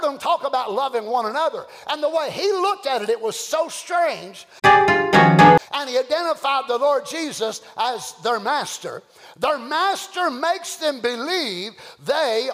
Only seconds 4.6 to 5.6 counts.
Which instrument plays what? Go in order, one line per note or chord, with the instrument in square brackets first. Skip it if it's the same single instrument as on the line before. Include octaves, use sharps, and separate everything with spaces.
[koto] G4 G#4 D5
F4
D#3 F3 C#4 F#4 C#5
A#3 B3 D4 G#4